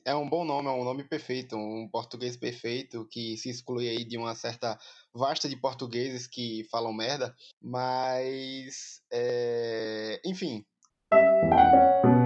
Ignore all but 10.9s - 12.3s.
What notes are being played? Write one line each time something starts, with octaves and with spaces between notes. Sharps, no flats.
G3 E5
E2
G5
F#5
C#4
B2